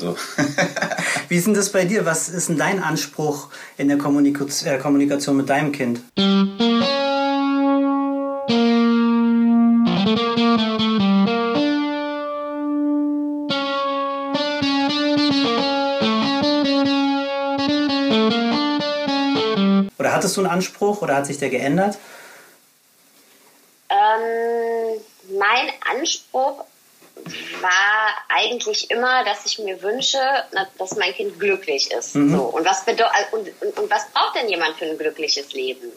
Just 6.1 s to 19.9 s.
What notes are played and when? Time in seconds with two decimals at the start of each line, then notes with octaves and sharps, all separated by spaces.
6.18 G3
6.60 A#3
6.81 C#4
8.49 A#3
9.87 F3
9.97 G3
10.06 A3
10.16 A#3
10.37 A#3
10.58 A3
10.79 A3
11.00 G3
11.27 A#3
11.55 D4
13.51 C#4
14.34 D4
14.62 C#4
14.89 D4
15.18 D4
15.31 C#4
15.45 A#3
15.58 C#4
16.02 A3
16.22 C#4
16.42 D4
16.64 C#4
16.85 C#4
17.58 C#4
17.68 D4
17.89 C#4
18.11 A3
18.31 A#3
18.52 D4
18.80 D4
19.08 C#4
19.36 A3
19.57 G3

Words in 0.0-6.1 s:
So. Wie ist denn das bei dir? Was ist denn dein Anspruch in der Kommunikation, äh, Kommunikation mit deinem Kind?